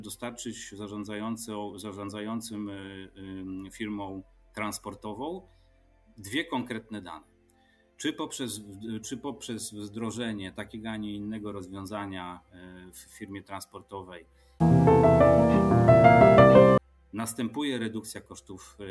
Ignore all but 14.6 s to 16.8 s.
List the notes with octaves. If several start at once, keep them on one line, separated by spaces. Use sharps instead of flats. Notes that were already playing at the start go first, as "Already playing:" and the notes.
Already playing: E2 E3 A#3
C3
E2 A4
E2 E5
E3 D5
A#3
G3
A#2
C2 E5
A#3 F5
G3 E5
C2 D5
G3 C5